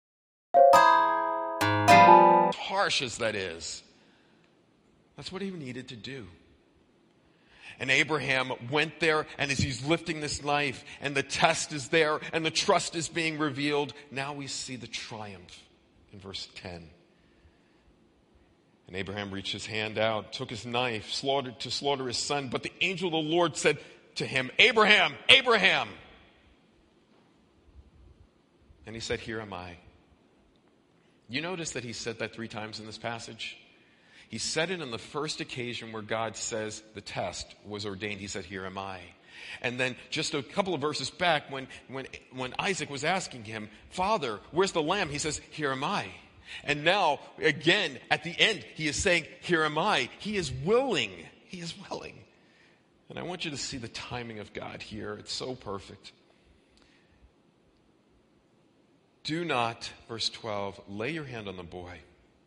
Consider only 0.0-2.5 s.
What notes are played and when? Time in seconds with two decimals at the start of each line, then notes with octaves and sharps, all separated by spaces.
0.54 C5 C#5 F5
0.73 E4 G#4 C5 A#5 D#6
1.61 G#2
1.88 F3 G3 B3 F5 C7
2.07 F4 G#5 A5